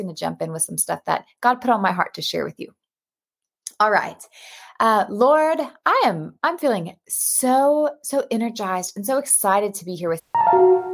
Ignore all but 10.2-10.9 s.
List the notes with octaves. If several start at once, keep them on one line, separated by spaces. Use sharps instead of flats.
A#5
A5
F5
F#4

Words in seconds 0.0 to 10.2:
going to jump in with some stuff that God put on my heart to share with you. All right. Uh, Lord, I am I'm feeling so so energized and so excited to be here with